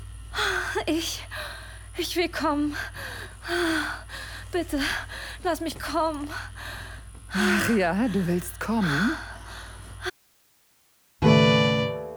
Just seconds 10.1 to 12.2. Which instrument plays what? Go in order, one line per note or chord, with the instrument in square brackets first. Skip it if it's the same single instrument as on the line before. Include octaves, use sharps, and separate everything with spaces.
[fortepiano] D#2 A3 [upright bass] A2 C#3 [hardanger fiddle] B4 D5